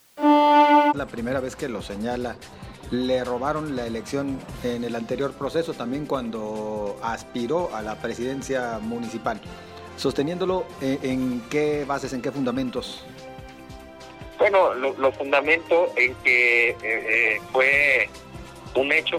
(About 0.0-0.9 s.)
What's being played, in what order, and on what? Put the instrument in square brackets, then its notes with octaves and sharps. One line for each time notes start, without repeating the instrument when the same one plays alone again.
[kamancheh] D4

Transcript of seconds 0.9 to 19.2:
la primera vez que lo señala. Le robaron la elección en el anterior proceso, también cuando aspiró a la presidencia municipal. Sosteniéndolo, eh, ¿en, qué bases, en qué fundamentos? Bueno, lo, fundamento en que eh, eh, fue un hecho,